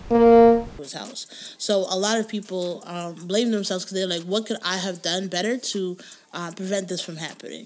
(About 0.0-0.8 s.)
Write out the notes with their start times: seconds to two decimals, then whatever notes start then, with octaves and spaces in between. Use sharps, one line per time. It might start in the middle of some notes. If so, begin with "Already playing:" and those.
0.11 A#3